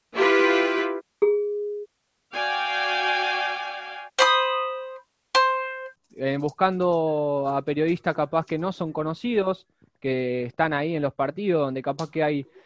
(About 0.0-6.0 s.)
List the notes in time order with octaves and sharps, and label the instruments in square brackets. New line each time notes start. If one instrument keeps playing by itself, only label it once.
[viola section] E4 F4 G4 B4
[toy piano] G#4
[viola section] F#4 D5 F5 G5 G#5
[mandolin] C5 B5 D#6
C5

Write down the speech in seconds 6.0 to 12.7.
eh, buscando a periodistas capaz que no son conocidos, que están ahí en los partidos, donde capaz que hay